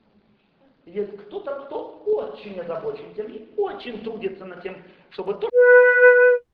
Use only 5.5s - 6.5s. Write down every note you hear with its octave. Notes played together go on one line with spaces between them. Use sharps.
B4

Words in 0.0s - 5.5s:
есть кто-то, кто очень озабочен тем и очень трудится над тем, чтобы то,